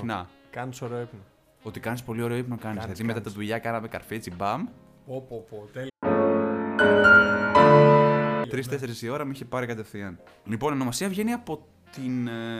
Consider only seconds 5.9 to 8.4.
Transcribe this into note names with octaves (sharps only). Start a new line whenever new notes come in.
G#2 F3 A3 C#4
G#2 G#3 D4 F#6
F6
D3 F3 A3 D4 B5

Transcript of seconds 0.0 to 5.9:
συχνά. Κάνεις ωραίο ύπνο. Ότι κάνεις πολύ ωραίο ύπνο κάνεις. Κάνεις, Δηλαδή μετά τα κάνεις. δουλειά κάναμε καρφίτσι, μπαμ. Πω, πω, πω, τέλειο.